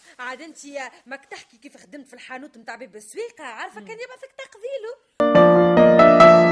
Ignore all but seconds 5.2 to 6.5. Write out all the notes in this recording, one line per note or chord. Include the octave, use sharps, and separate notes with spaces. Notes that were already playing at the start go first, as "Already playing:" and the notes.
Already playing: A#3 D4 D5
F3 D5
F4
A#3 D#5
D4 E5
F3 E5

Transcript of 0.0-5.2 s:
عاد انت يا ماك تحكي كيف خدمت في الحانوت نتاع باب السويقة؟ عارفة كان يبقى فيك تقذيله.